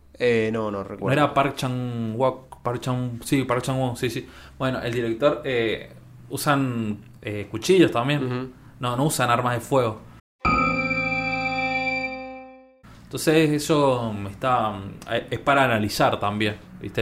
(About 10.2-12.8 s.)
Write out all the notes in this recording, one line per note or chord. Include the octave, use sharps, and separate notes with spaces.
A1 B3 C4 D#6 E6 D7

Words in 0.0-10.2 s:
Eh, no, no No recuerdo. era Park Chan Wook, Park Chan, sí, Park Chan Wook, sí, sí. Bueno, el director eh, usan eh, cuchillos también. No, no usan armas de fuego.